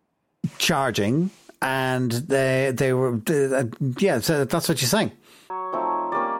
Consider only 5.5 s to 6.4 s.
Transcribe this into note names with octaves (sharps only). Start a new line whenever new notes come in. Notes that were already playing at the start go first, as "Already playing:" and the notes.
Already playing: F#3 C#5
F3 A3 C4 D#4
G3 A#3 C#4 D5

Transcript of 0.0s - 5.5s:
charging, and they they were uh, yeah. So that's what you're saying.